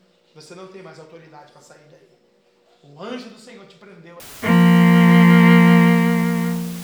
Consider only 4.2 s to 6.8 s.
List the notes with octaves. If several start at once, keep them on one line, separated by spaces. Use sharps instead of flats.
F3 A#3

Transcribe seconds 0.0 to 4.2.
Você não tem mais autoridade para sair daí. O anjo do Senhor te prendeu